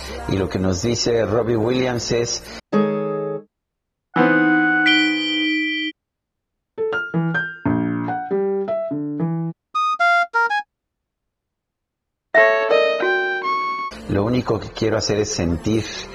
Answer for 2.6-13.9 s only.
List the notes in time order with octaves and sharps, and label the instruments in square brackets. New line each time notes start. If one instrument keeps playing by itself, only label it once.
[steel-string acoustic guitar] D#3 G#3 G#4 A4 C#5
[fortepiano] E3 B3 C4 [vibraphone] D#4 [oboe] F#5
[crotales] B6 D7 G7
[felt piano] A4
F6
E3
G6
A#1
F#5
G3
E5
D3
E3
[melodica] D#6
F5
A#4
G#5
[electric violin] A4 C#5 [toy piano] E5
[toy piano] A#4 D5 [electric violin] D#5
[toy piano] F#4 [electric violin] G5
[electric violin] C#6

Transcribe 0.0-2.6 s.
y lo que nos dice Robbie Williams es,